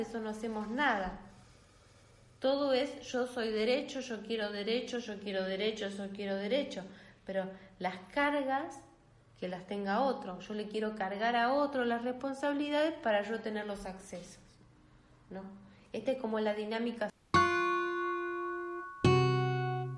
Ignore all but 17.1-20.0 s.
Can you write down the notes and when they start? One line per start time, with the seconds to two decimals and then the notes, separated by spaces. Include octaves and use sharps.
17.34 F4 C#6 F#6
19.04 C3 F#4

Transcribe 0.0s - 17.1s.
eso no hacemos nada. Todo es yo soy derecho, yo quiero derecho, yo quiero derecho, yo quiero derecho. Pero las cargas que las tenga otro. Yo le quiero cargar a otro las responsabilidades para yo tener los accesos. ¿no? Esta es como la dinámica